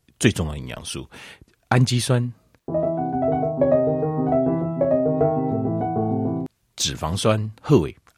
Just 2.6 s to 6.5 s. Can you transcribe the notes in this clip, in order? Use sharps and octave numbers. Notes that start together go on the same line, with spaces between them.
E3
D#5
E3 E5
C3 F#5
C3 F#5
E5
D#3 F#5
D#3 E5
C3 C#5
C3 D#5
D#3
D#3
C3
F#5
C3 E5
E3
E3
C3
C#5
C3 D#5
D#3
D#3 E5
C3
A2
E3
E3 F#5
A2
C3
E3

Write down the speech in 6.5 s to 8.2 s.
脂肪酸、荷维，